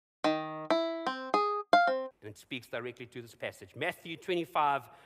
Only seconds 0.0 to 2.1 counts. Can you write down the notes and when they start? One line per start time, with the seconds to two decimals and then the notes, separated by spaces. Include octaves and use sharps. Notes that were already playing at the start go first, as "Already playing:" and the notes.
0.24 D#3
0.70 E4
1.07 C4
1.34 G#4
1.73 F5
1.87 C4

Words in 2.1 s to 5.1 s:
and it speaks directly to this passage Matthew 25,